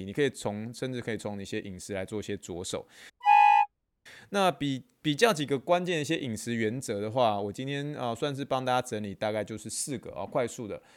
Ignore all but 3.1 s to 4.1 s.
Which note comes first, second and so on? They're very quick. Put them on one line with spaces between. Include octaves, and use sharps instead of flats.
B5 G#5 A5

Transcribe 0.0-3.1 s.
你可以从甚至可以从一些饮食来做一些着手。